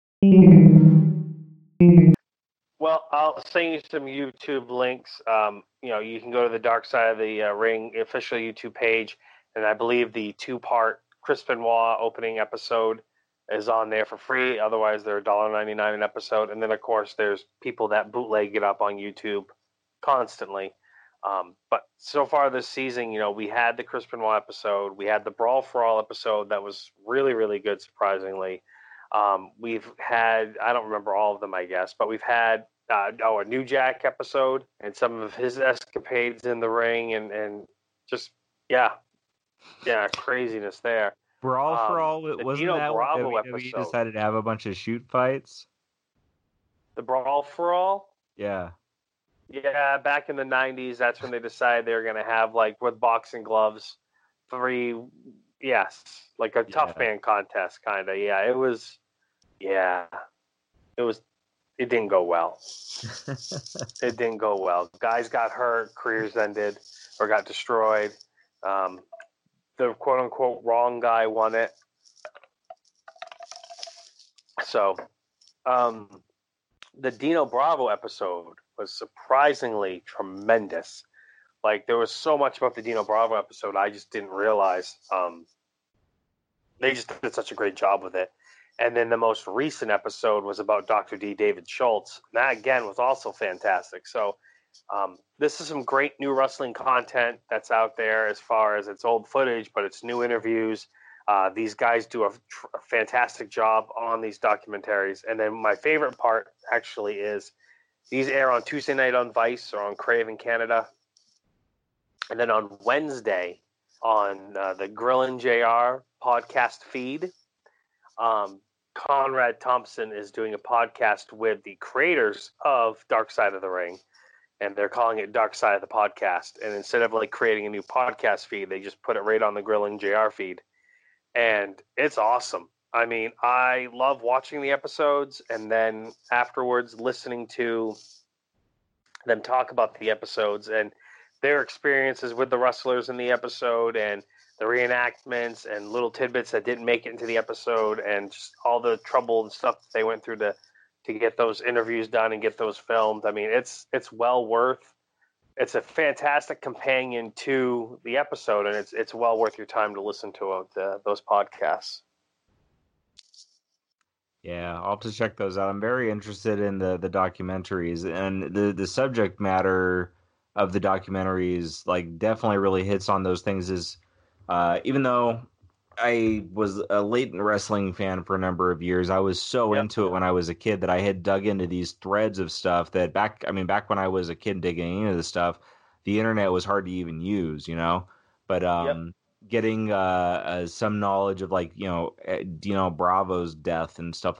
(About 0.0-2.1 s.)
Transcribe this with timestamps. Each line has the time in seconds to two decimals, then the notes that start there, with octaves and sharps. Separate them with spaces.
0.23 G3
0.32 F#3
0.42 E3
0.51 D#3
1.80 F3
1.89 E3
1.97 D#3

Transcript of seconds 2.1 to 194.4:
Well, I'll send you some YouTube links. Um, you know, you can go to the Dark Side of the uh, Ring official YouTube page, and I believe the two-part Chris Benoit opening episode is on there for free. Otherwise, they're $1.99 an episode. And then, of course, there's people that bootleg it up on YouTube constantly. Um, but so far this season, you know, we had the Chris Benoit episode, we had the Brawl for All episode that was really, really good, surprisingly. Um, we've had I don't remember all of them, I guess, but we've had uh, oh a New Jack episode and some of his escapades in the ring and and just yeah, yeah, craziness there. Brawl um, for all it wasn't Dino that Bravo WWE episode. decided to have a bunch of shoot fights. The Brawl for all. Yeah. Yeah, back in the '90s, that's when they decided they were going to have like with boxing gloves, three Yes, like a tough yeah. man contest, kind of. Yeah, it was. Yeah, it was. It didn't go well. it didn't go well. Guys got hurt, careers ended, or got destroyed. Um, the quote unquote wrong guy won it. So, um, the Dino Bravo episode was surprisingly tremendous. Like there was so much about the Dino Bravo episode I just didn't realize. Um, they just did such a great job with it, And then the most recent episode was about Dr. D. David Schultz. That again was also fantastic. So um, this is some great new wrestling content that's out there as far as it's old footage, but it's new interviews. Uh, these guys do a, tr- a, fantastic job on these documentaries. And then my favorite part actually is these air on Tuesday night on Vice or on Crave in Canada. And then on Wednesday on uh, the Grillin' JR podcast feed, um, Conrad Thompson is doing a podcast with the creators of Dark Side of the Ring and they're calling it Dark Side of the Podcast. And instead of like creating a new podcast feed, they just put it right on the Grillin' JR feed. And it's awesome. I mean, I love watching the episodes and then afterwards listening to them talk about the episodes and their experiences with the wrestlers in the episode and the reenactments and little tidbits that didn't make it into the episode and just all the trouble and stuff that they went through to to get those interviews done and get those filmed. I mean, it's it's well worth. It's a fantastic companion to the episode, and it's it's well worth your time to listen to uh, those podcasts. Yeah, I'll have to check those out. I'm very interested in the the documentaries and the the subject matter of the documentaries. Like, definitely really hits on those things. Is uh, even though I was a latent wrestling fan for a number of years. I was so yep. into it when I was a kid that I had dug into these threads of stuff that back, I mean, back when I was a kid digging into the stuff, the internet was hard to even use, you know? But, um, yep. getting, uh, uh, some knowledge of like, you know, eh, Dino Bravo's death and stuff